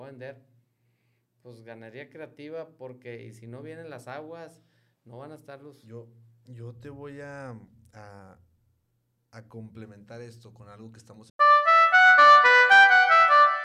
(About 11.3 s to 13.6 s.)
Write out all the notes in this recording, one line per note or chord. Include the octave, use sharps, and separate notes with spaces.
D5
E5
F#5
D5
B4
G5
F#5
E5
D5